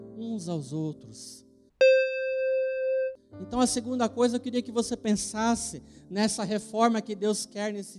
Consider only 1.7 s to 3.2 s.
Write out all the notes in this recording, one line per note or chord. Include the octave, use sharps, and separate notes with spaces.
C5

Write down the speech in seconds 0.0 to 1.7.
uns aos outros.